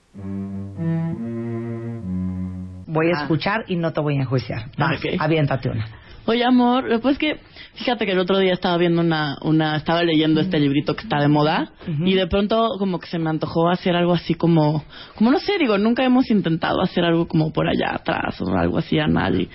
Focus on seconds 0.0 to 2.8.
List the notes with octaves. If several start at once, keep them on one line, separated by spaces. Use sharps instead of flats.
G2
E3
A#2
F#2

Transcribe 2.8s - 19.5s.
Voy a Ah. escuchar y no te voy a enjuiciar. Vas, Ok. aviéntate una. Oye, amor, lo que pasa es que, fíjate que el otro día estaba viendo una, una, estaba leyendo este librito que está de moda y de pronto como que se me antojó hacer algo así como, como no sé, digo, nunca hemos intentado hacer algo como por allá atrás o algo así anal y,